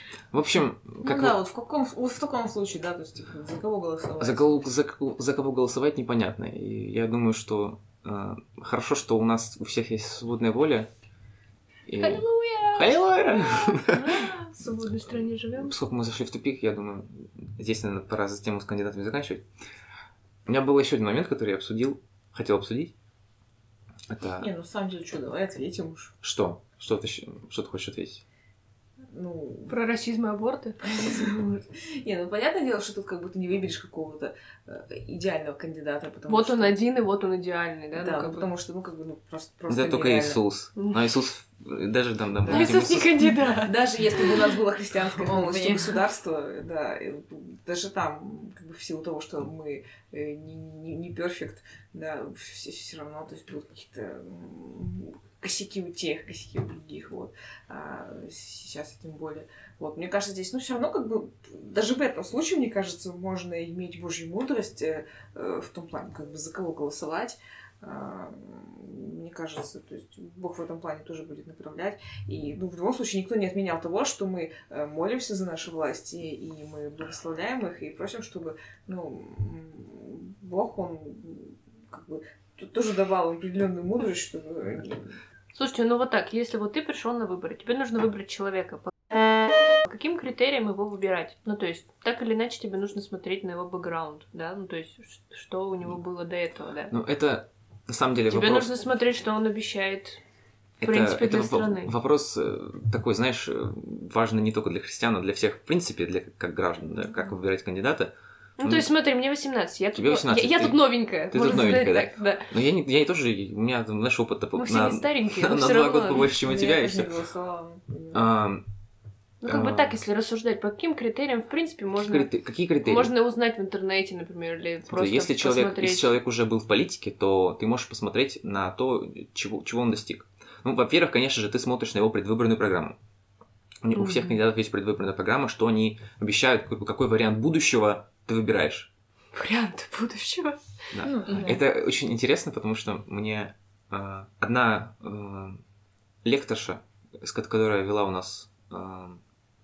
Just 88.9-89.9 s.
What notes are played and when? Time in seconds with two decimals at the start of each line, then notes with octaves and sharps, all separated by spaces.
89.12 A3
89.51 D#5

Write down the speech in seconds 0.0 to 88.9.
В общем, ну как да, вы- вот в каком, вот в таком случае, да, то есть, типа, за кого голосовать? за, кого, за, за кого голосовать непонятно. И я думаю, что хорошо, что у нас у всех есть свободная воля. И... Аллилуйя! Аллилуйя! А, В свободной стране живем. Поскольку мы зашли в тупик, я думаю, здесь, наверное, пора за тему с кандидатами заканчивать. У меня был еще один момент, который я обсудил, хотел обсудить. Это Не, ну, на самом деле, что, давай ответим уж. что? Что ты, что ты хочешь ответить? Ну, Про расизм и аборты. не, ну, понятное дело, что тут как бы ты не выберешь какого-то э, идеального кандидата, потому Вот он один, и вот он идеальный, да? Да, ну, ну, как бы. потому что, ну, как бы, ну, просто, да только. Иисус. Но Иисус даже там, там Да. Иисус не кандидат. Даже если бы у нас было христианское полностью государство, да, даже там, как бы в силу того, что мы э, не, не, не perfect, да, все, все равно, то есть будут какие-то косяки у тех, косяки у других, вот. А сейчас тем более. Вот, мне кажется, здесь, ну, все равно, как бы, даже в этом случае, мне кажется, можно иметь Божью мудрость э, э, в том плане, как бы, за кого голосовать. А, Мне кажется, то есть Бог в этом плане тоже будет направлять. И ну, в любом случае никто не отменял того, что мы э, молимся за наши власти, и мы благословляем их, и просим, чтобы ну, Бог, Он как бы тоже давал определенную мудрость, чтобы Слушайте, ну вот так, если вот ты пришел на выборы, тебе нужно выбрать человека, по